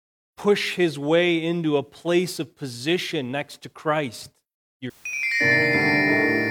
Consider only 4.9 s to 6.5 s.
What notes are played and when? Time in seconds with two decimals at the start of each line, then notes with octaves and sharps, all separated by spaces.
5.05 D#7
5.13 D7
5.23 C7
5.31 A#6
5.40 C3 D#3 A#3 D4 A6
5.51 C7
5.62 D7
5.73 D2 D3 G3 C7
6.07 A2 A3 D#4 A#4